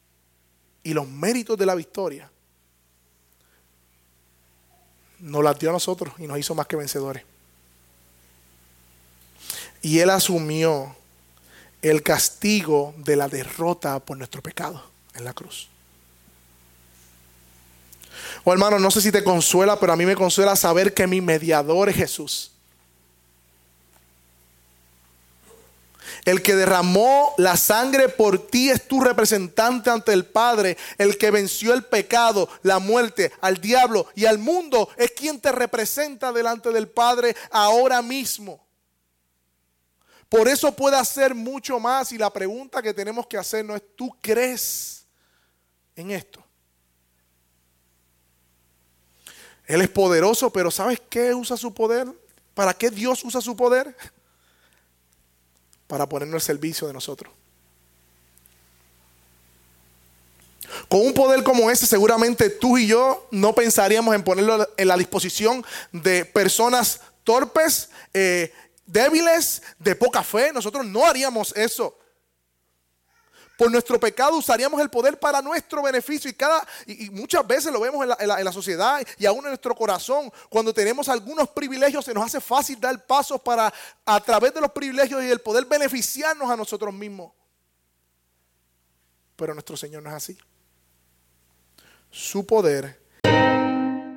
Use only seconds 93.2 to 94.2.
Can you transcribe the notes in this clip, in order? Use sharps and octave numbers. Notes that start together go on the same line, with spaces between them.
C4 D#4 B4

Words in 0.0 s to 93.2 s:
y los méritos de la victoria, nos las dio a nosotros y nos hizo más que vencedores. Y Él asumió el castigo de la derrota por nuestro pecado en la cruz. Oh, hermano, no sé si te consuela, pero a mí me consuela saber que mi mediador es Jesús. El que derramó la sangre por ti es tu representante ante el Padre. El que venció el pecado, la muerte, al diablo y al mundo es quien te representa delante del Padre ahora mismo. Por eso puede hacer mucho más y la pregunta que tenemos que hacer no es, ¿tú crees en esto? Él es poderoso, pero ¿sabes qué usa su poder? ¿Para qué Dios usa su poder? Para ponernos al servicio de nosotros. Con un poder como ese, seguramente tú y yo no pensaríamos en ponerlo en la disposición de personas torpes, eh, débiles, de poca fe. Nosotros no haríamos eso. Por nuestro pecado usaríamos el poder para nuestro beneficio y, cada, y, muchas veces lo vemos en la, en la, sociedad y aún en nuestro corazón. Cuando tenemos algunos privilegios se nos hace fácil dar pasos para a través de los privilegios y el poder beneficiarnos a nosotros mismos. Pero nuestro Señor no es así su poder,